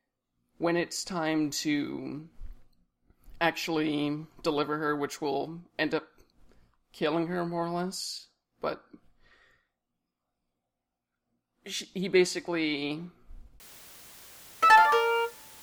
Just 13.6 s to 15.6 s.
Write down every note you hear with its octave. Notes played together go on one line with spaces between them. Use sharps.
E5
A5
F5
D5
A#4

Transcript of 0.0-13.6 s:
when it's time to actually deliver her, which will end up killing her more or less, but she, he basically